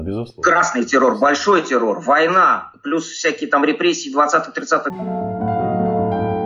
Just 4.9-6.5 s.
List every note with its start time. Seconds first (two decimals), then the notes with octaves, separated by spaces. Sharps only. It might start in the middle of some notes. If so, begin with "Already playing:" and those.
Already playing: F#3 A5
4.99 A3 E5
5.07 F5
5.21 A2
5.34 F5
5.40 A2 F#5
5.48 F5
5.59 F#3 D#5
5.79 A3
5.86 F5
5.99 A2
6.12 G5
6.18 A2